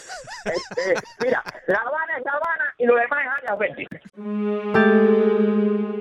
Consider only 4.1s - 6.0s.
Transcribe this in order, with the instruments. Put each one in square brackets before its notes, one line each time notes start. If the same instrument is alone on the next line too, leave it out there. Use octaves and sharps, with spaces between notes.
[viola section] G#3
[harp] A3 G4 A6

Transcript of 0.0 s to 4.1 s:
Este, mira, La Habana es La Habana y lo demás es áreas verdes.